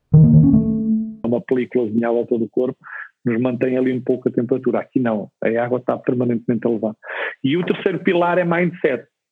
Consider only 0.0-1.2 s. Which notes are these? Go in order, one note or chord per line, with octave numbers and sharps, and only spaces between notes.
D#3
A#3
D#3
C#4
A3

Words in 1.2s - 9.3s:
uma película a todo o corpo, nos mantém ali um pouco a temperatura. Aqui não, a água está permanentemente a levar. E o terceiro pilar é mindset.